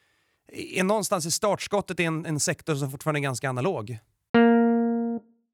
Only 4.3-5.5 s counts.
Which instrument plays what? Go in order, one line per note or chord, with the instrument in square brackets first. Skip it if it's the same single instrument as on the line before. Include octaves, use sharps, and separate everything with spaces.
[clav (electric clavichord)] A#3